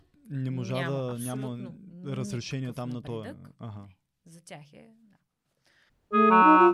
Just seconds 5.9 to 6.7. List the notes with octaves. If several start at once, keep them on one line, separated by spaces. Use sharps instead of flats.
A3 G#4
F#3
D#4
F4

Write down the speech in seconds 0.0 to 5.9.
Не можа Няма да няма разрешение там на това. Ага. за тях е. Да.